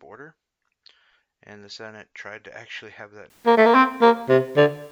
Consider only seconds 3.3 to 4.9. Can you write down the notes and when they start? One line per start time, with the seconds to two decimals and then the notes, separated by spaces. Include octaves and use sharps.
3.47 A#3
3.57 A3
3.66 A#3
3.74 C4
4.02 A#3
4.29 C3
4.56 D3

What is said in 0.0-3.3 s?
border, and the Senate tried to actually have that